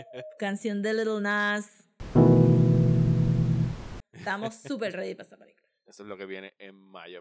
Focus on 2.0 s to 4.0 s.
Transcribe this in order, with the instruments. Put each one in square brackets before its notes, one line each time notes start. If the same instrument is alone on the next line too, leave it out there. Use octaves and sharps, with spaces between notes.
[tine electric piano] B2 D#3 E3 A3